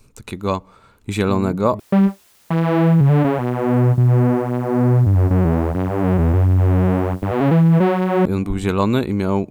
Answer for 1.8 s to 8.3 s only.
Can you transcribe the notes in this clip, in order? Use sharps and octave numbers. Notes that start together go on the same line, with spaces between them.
G3
E3
C#3
D3
C#3
B2
B2
G2
F#2
F#2
E2
F#2
G2
F#2
E2
F#2
G2
B2
C#3
E3
F#3